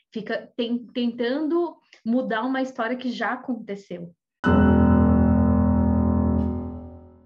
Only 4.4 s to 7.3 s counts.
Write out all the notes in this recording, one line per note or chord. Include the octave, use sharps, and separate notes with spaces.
E1 F#2 E6 F#6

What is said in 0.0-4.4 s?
Fica tem, tentando mudar uma história que já aconteceu.